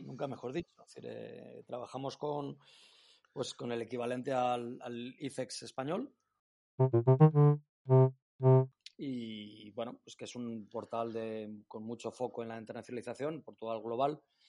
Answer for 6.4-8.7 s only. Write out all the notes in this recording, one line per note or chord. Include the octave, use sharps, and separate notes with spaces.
C3
A#2
C3
D#3
D3
C3
C3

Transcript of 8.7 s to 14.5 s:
y bueno, pues que es un portal de, con mucho foco en la internacionalización, Portugal Global,